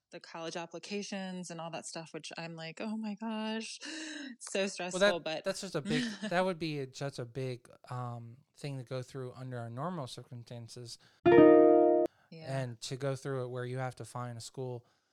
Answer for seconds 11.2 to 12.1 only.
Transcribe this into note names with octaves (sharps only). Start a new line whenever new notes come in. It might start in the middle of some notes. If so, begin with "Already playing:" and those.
F4
A#4
D#4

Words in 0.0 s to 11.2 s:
the college applications and all that stuff, which I'm like, oh my gosh, so stressful. Well, that, but that's just a big. that would be just a big um, thing to go through under our normal circumstances,